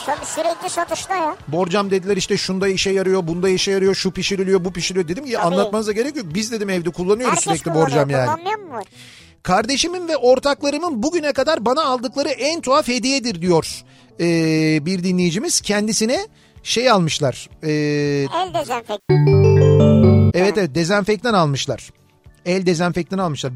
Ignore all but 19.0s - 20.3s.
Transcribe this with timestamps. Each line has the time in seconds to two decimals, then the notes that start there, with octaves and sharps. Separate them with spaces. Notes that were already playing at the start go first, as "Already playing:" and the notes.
19.09 D3 F#4
19.27 G4
19.33 G2
19.44 A4
19.56 D3 C5
19.80 A3 D5
20.03 G2 F#4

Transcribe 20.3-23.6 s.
evet evet dezenfektan almışlar. El dezenfektanı almışlar.